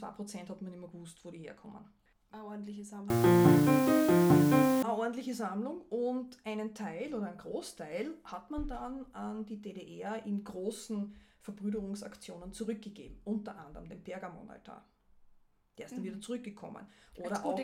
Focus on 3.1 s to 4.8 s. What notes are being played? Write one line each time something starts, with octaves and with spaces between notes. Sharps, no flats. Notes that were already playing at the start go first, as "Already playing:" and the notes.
Already playing: A#2
F3
D3
C4
D#4
F3
D3
C4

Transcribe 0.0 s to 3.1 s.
2% hat man immer gewusst, wo die herkommen. Eine ordentliche Sammlung.